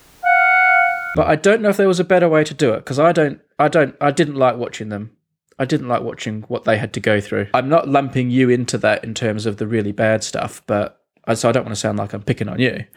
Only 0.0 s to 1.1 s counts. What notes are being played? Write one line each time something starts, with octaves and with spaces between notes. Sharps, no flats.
F5 F#5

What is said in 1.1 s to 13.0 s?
But I don't know if there was a better way to do it because I don't, I don't, I didn't like watching them. I didn't like watching what they had to go through. I'm not lumping you into that in terms of the really bad stuff, but so I don't want to sound like I'm picking on you.